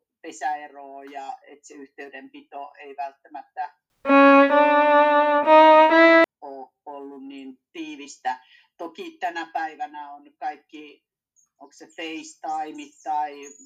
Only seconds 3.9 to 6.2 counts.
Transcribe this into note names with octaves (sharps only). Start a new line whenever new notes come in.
C#4
D4
D#4
E4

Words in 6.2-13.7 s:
ole ollut niin tiivistä. Toki tänä päivänä on kaikki, onko se FaceTime tai